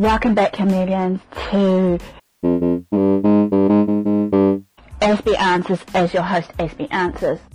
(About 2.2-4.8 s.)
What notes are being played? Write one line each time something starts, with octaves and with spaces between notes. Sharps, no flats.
F2
F2
G#2
G2
G#2
G2
G#2
G#2
G#2
G2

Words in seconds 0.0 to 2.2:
Welcome back, comedians, to